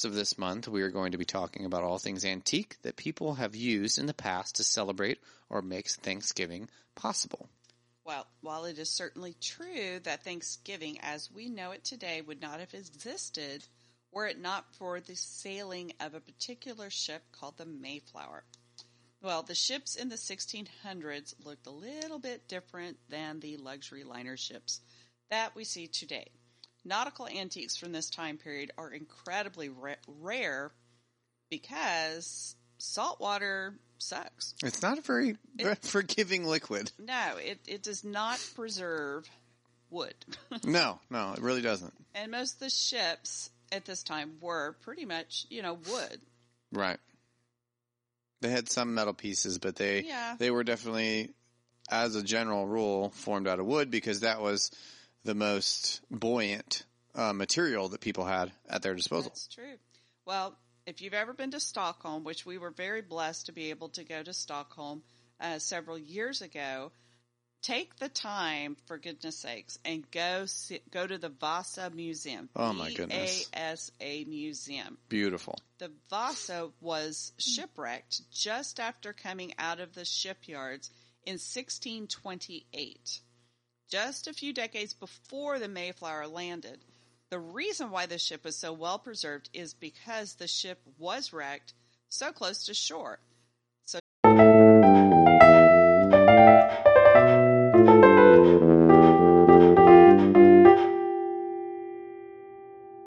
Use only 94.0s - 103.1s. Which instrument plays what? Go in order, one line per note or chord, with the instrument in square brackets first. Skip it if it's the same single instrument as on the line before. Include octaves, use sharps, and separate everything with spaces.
[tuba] A2 [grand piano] A4
[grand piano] E5
[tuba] A2
[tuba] G2 [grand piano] G5
[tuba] E2 [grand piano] G5
[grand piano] F5
[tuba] E2 [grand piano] E5
[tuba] F2
G2
[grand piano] D5
[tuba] A2 [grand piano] F5
[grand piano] G5
E5
D5
C5
D5
[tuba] B2 [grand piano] E5
[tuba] A2 [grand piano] F4
[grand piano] A4
[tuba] G2 [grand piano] C5
[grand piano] B4
[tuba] F2
E2
[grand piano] G4
[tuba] F2
[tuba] F2 [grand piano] G4
[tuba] F2 [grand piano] G4
[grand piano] F4
[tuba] G2
[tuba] G2 [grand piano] F4
[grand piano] G4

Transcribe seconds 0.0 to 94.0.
of this month, we are going to be talking about all things antique that people have used in the past to celebrate or make Thanksgiving possible. Well, while it is certainly true that Thanksgiving as we know it today would not have existed were it not for the sailing of a particular ship called the Mayflower. Well, the ships in the 1600s looked a little bit different than the luxury liner ships that we see today. Nautical antiques from this time period are incredibly ra- rare because saltwater sucks. It's not a very forgiving liquid. No, it, it does not preserve wood. No, no, it really doesn't. and most of the ships at this time were pretty much, you know, wood. Right. They had some metal pieces, but they Yeah. they were definitely, as a general rule, formed out of wood because that was the most buoyant uh, material that people had at their disposal. That's true. Well, if you've ever been to Stockholm, which we were very blessed to be able to go to Stockholm uh, several years ago, take the time, for goodness sakes, and go see, go to the Vasa Museum. Oh, my goodness. V-A-S-A Museum. Beautiful. The Vasa was shipwrecked just after coming out of the shipyards in 1628, just a few decades before the Mayflower landed. The reason why the ship is so well preserved is because the ship was wrecked so close to shore. So